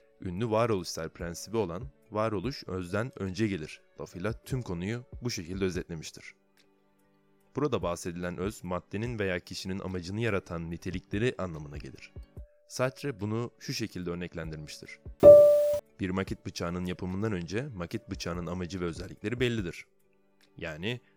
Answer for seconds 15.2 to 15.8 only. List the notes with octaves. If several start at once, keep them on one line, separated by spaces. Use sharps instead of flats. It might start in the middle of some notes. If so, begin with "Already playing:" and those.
D5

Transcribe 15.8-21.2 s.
Bir maket bıçağının yapımından önce maket bıçağının amacı ve özellikleri bellidir. Yani